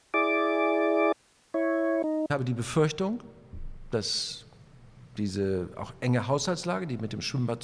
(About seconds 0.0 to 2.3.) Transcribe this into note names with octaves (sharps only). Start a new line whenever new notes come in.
E4 G#4 D5 D6
E4 C#5
D#4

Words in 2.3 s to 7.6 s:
habe die Befürchtung, dass diese auch enge Haushaltslage, die mit dem Schwimmbad